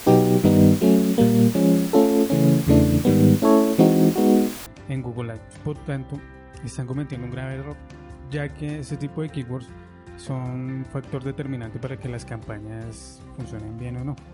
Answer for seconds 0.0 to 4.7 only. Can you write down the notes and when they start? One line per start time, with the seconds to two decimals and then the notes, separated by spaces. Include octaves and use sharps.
0.06 B2 F#3 B3 D#4 G4
0.44 G2 D#3 G3 B3 D#4
0.81 F#3 A3 C#4
1.18 A#2 G3 A#3
1.55 F3 G#3 C#4
1.93 A3 C#4 F4 A4
2.30 C#3 E3 A3 C#4
2.67 E2 C#3 E3 A3 D4
3.05 G#2 D#3 G3 B3
3.42 A3 C#4 E4 A4 C#5
3.78 E3 G#3 C4 D#4 F#4
4.15 G#3 B3 D#4 F#4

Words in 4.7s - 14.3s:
en Google AdWords, por tanto, están cometiendo un grave error, ya que ese tipo de keywords son un factor determinante para que las campañas funcionen bien o no.